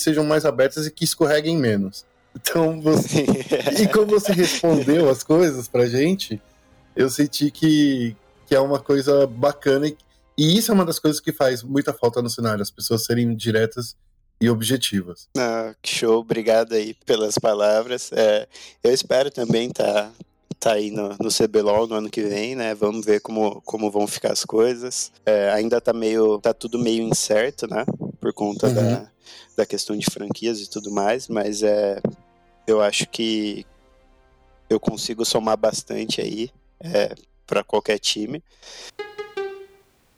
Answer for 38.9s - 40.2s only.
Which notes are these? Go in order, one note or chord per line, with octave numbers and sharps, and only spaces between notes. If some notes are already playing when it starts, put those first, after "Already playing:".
G#4
G#4
G4